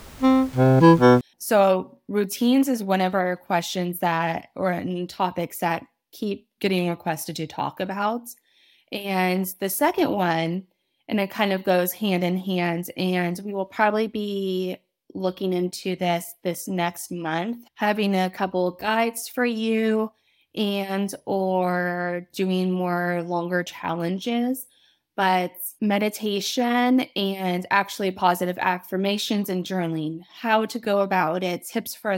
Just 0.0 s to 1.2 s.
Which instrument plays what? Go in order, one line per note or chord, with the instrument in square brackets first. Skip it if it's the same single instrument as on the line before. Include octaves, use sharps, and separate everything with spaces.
[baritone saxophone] C4
C3
E3
B2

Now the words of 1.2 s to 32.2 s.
so routines is one of our questions that, or mm, topics that keep getting requested to talk about. And the second one, and it kind of goes hand in hand, and we will probably be looking into this this next month, having a couple guides for you and or doing more longer challenges. But meditation and actually positive affirmations and journaling how to go about it tips for